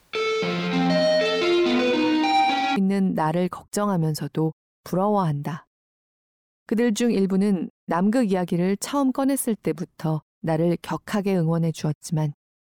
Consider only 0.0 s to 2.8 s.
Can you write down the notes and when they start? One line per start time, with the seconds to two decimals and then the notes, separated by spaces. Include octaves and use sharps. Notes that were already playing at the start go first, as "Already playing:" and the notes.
0.15 A4
0.42 F3
0.73 C4
0.90 D#5
1.21 A4
1.41 F4
1.66 B3
1.79 B4
1.93 D#4
2.24 G5
2.49 C#4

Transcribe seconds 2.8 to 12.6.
있는 나를 걱정하면서도 부러워한다. 그들 중 일부는 남극 이야기를 처음 꺼냈을 때부터 나를 격하게 응원해 주었지만